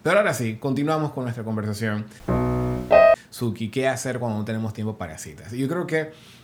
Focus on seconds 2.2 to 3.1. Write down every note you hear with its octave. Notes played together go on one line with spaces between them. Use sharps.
B1
C5 D#5 E5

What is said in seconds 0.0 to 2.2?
Pero ahora sí, continuamos con nuestra conversación.